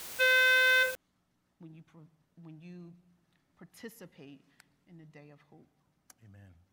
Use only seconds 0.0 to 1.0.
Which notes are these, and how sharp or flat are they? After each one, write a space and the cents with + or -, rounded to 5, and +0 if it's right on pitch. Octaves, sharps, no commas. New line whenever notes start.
C5 -35